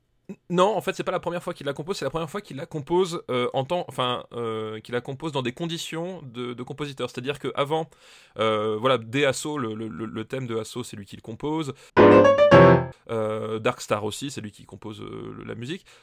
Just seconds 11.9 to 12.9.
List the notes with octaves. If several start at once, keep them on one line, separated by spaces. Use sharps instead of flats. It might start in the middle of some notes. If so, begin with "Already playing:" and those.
G#2 F3 G#3 B3 D4 B4
C5
C#5
D5
F2 C3 E3 C#5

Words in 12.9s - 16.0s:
Dark Star aussi, c'est lui qui compose la musique.